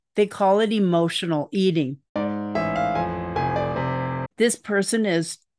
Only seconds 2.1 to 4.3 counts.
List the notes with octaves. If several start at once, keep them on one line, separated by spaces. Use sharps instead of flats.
G#2 D5
A1 E5
F5
F2 G#5
F1 G#5
D5
C3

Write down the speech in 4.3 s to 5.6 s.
This person is